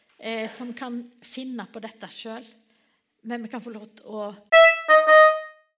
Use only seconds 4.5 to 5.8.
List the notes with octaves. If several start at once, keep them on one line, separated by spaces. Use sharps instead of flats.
E5
D#5
D#5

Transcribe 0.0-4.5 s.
eh, som kan finne på dette sjøl, men vi kan få lov til å